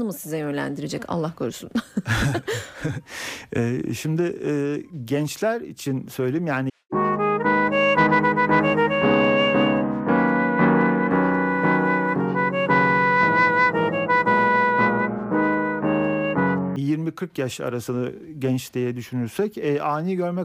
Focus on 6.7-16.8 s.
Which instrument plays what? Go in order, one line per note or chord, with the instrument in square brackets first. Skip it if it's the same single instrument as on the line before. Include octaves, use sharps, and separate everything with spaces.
[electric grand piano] D#2 D#3 G#3 D#4 [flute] F#4
[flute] G#4
A#4
[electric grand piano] D#2 D#3 G#3 D#4 [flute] B4
[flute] C#5
[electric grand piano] E2 D#3 G#3 D#4 [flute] B4
[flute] B4
B4
B4
[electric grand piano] E2 D#3 G#3 D#4 [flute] B4
[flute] C#5
A#4
C#5
[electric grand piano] D#2 C#3 G#3 B3 D#4
D#2 C#3 G#3 B3 D#4
[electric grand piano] D#2 D#3 F#3 A#3 C#4 [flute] B4
[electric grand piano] D#2 D#3 F#3 A#3 C#4
[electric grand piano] D#2 D#3 F#3 C#4 [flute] B4
[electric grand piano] D#2 D#3 F#3 C#4
[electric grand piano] D#2 C#3 F#3 [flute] A#4
[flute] B4
C#5
[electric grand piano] D#2 C#3 F#3 [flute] B4
[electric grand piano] A#1 G#2 E3
[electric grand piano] A#1 G#2 E3 [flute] A#4
[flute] C#5
B4
[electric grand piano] B1 A#2 G#3 [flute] B4
[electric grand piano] B1 A#2 G#3
[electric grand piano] D#2 D#3 G#3 D#4 [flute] B4
[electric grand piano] D#2 D#3 G#3 D#4 [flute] C#5
[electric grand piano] F#2 C#3 F#3 [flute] B4